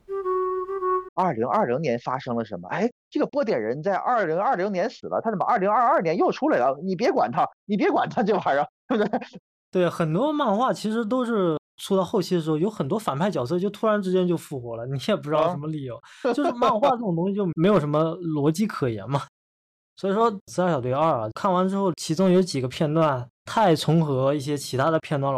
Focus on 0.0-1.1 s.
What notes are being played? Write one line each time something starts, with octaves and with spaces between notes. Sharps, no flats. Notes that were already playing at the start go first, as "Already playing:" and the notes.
G4
F#4
G4
F#4